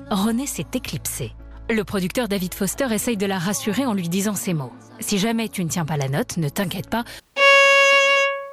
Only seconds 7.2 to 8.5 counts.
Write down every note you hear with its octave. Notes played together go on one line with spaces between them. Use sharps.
C#5